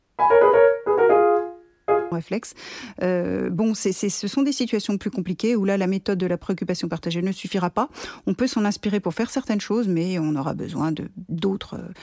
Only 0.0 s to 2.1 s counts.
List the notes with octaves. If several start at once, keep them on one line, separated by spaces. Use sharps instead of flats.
G#5 B5
A#4 C#5
G#4 B4
A#4 C#5
G#4 B4
F#4 A#4
F4 G#4
F4 G#4